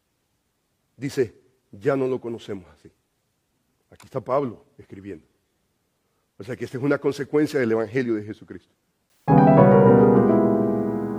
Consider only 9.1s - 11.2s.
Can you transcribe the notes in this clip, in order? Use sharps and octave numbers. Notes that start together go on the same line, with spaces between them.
D#2 C#3 G3 B3 G#5
G5
E5
C#2 B2 G3 B3 C#5
A#4
C#2 B2 G3 B3 A#4
G#4
A#2 G#3 B3 G4
E4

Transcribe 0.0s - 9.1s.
dice, ya no lo conocemos así. Aquí está Pablo escribiendo. O sea que esta es una consecuencia del Evangelio de Jesucristo.